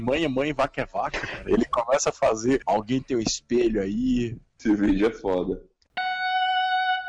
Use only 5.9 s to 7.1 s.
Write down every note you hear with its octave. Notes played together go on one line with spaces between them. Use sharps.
F#5